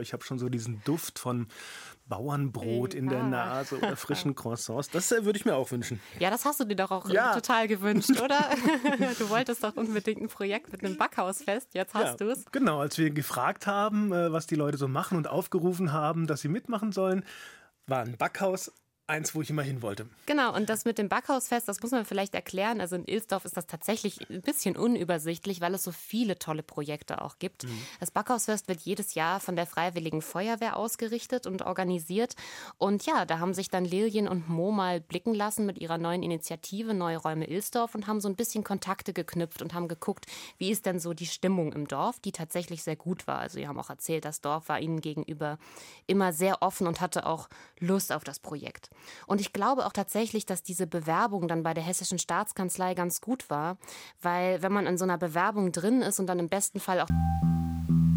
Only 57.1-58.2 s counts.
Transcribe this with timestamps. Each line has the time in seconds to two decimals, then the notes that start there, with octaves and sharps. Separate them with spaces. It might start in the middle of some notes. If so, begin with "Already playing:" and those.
Already playing: E2 G5
57.42 E2
57.89 E2